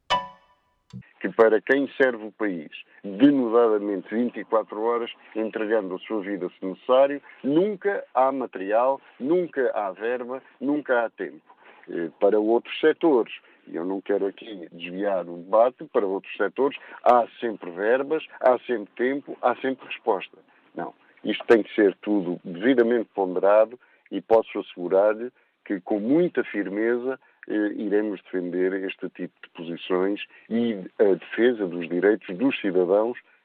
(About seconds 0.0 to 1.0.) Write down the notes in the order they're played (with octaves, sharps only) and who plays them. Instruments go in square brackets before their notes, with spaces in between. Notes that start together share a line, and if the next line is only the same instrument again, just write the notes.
[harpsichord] C#5 D5 F#5 A5 B5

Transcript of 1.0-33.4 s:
que para quem serve o país, denudadamente 24 horas, entregando a sua vida se necessário, nunca há material, nunca há verba, nunca há tempo. Eh, para outros setores, e eu não quero aqui desviar o debate, para outros setores há sempre verbas, há sempre tempo, há sempre resposta. Não. Isto tem que ser tudo devidamente ponderado e posso assegurar-lhe que com muita firmeza eh, iremos defender este tipo de posições e a defesa dos direitos dos cidadãos